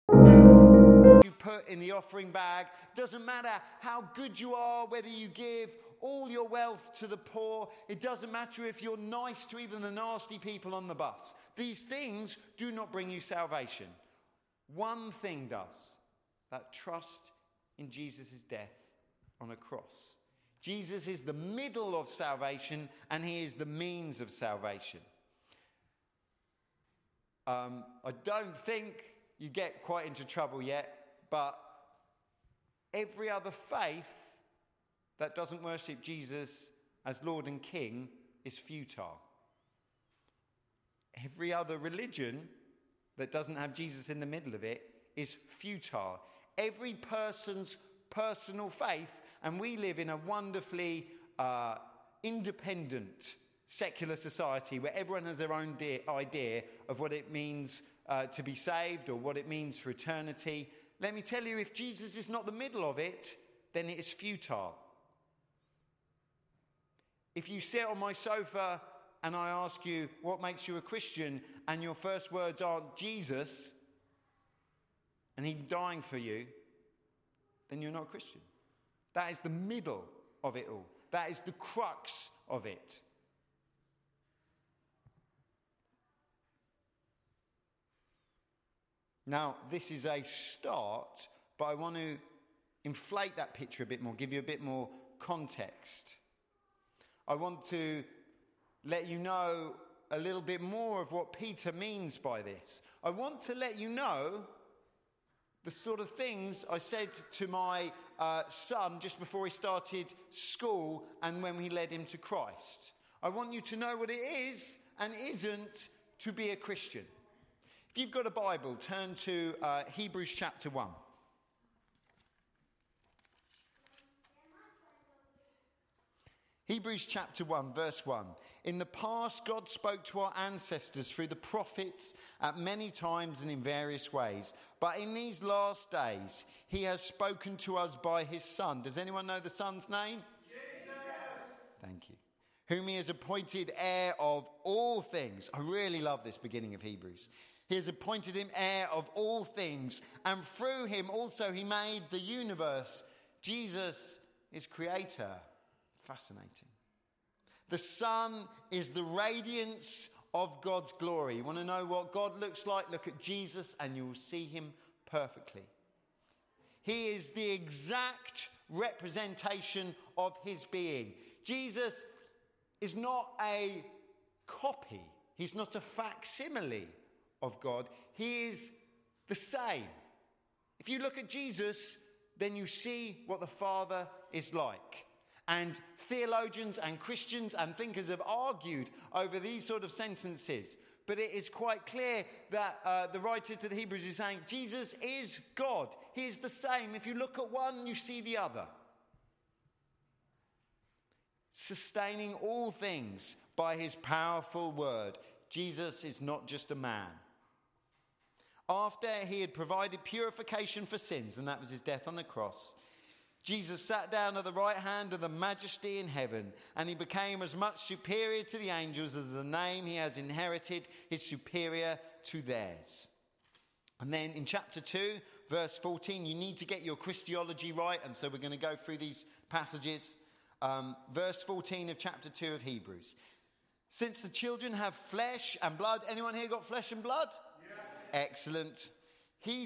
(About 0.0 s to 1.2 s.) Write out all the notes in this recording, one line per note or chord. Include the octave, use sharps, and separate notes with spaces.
G#4
C2 C3 D#3 G#3 A#4
C5
A#4
C5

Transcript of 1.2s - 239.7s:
you put in the offering bag, doesn't matter how good you are, whether you give all your wealth to the poor, it doesn't matter if you're nice to even the nasty people on the bus. These things do not bring you salvation. One thing does that trust in Jesus' death on a cross. Jesus is the middle of salvation and he is the means of salvation. Um, I don't think you get quite into trouble yet, but every other faith that doesn't worship Jesus as Lord and King is futile. Every other religion that doesn't have Jesus in the middle of it is futile. Every person's personal faith, and we live in a wonderfully uh, independent secular society where everyone has their own de- idea of what it means uh, to be saved or what it means for eternity. Let me tell you, if Jesus is not the middle of it, then it is futile. If you sit on my sofa and I ask you, what makes you a Christian, and your first words aren't Jesus and He dying for you, then you're not a Christian. That is the middle of it all, that is the crux of it. Now, this is a start, but I want to inflate that picture a bit more, give you a bit more context. I want to let you know a little bit more of what Peter means by this. I want to let you know the sort of things I said to my uh, son just before he started school and when we led him to Christ. I want you to know what it is and isn't to be a Christian. If you've got a Bible, turn to uh, Hebrews chapter 1. Hebrews chapter 1, verse 1. In the past, God spoke to our ancestors through the prophets at many times and in various ways. But in these last days, He has spoken to us by His Son. Does anyone know the Son's name? Jesus. Thank you. Whom He has appointed heir of all things. I really love this beginning of Hebrews. He has appointed him heir of all things, and through him also he made the universe. Jesus is creator. Fascinating. The Son is the radiance of God's glory. You want to know what God looks like? Look at Jesus and you will see him perfectly. He is the exact representation of his being. Jesus is not a copy, he's not a facsimile of God. He is the same. If you look at Jesus, then you see what the Father is like. And theologians and Christians and thinkers have argued over these sort of sentences. But it is quite clear that uh, the writer to the Hebrews is saying Jesus is God. He is the same. If you look at one, you see the other. Sustaining all things by his powerful word. Jesus is not just a man. After he had provided purification for sins, and that was his death on the cross, Jesus sat down at the right hand of the majesty in heaven, and he became as much superior to the angels as the name he has inherited is superior to theirs. And then in chapter 2, verse 14, you need to get your Christology right, and so we're going to go through these passages. Um, verse 14 of chapter 2 of Hebrews. Since the children have flesh and blood, anyone here got flesh and blood? Yeah. Excellent. He